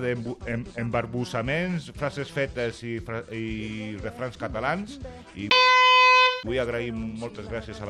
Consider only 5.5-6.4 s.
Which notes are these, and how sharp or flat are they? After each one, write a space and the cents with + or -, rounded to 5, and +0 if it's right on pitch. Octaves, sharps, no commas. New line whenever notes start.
B4 +45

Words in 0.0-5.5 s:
d'embarbussaments, frases fetes i, fra i refrans catalans, i